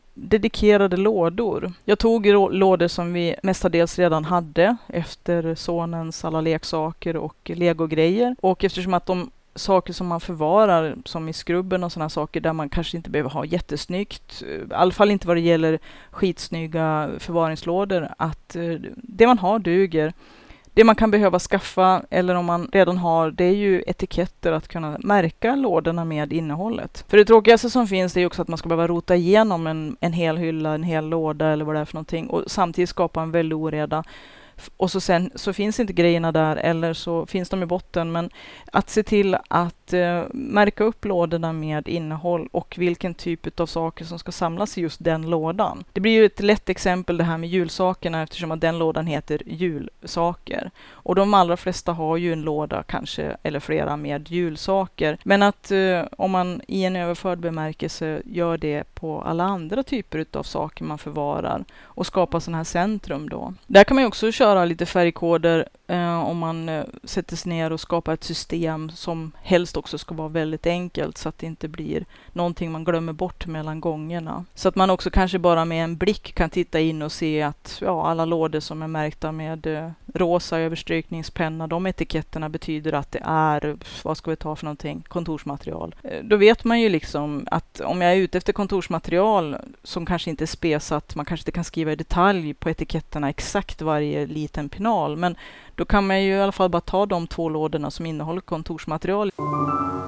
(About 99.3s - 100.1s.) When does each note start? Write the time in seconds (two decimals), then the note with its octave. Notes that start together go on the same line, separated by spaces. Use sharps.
99.39 D3 C6
99.53 D6
99.58 F#2
99.68 E6
99.78 F#2